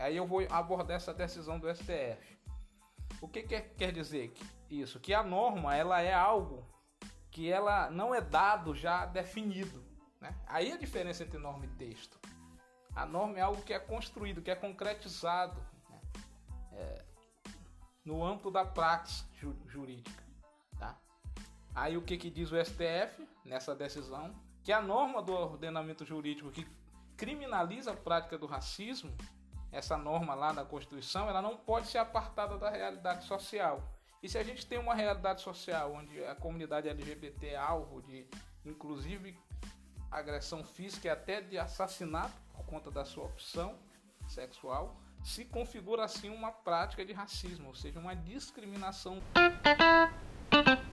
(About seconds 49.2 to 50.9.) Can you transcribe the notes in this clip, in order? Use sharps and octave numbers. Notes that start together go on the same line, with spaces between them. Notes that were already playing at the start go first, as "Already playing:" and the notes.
F4
D4
E4
D4
C4